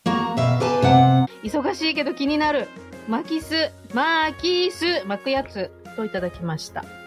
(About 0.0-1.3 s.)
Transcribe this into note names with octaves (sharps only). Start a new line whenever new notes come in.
A#3 F#4 A#5
B2 E5 F5
G4 B4 G#5 A5
C3 C4 F#5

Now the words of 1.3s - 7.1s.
う、忙しいけど気になる。巻きす、巻きす、巻くやつ、といただきました。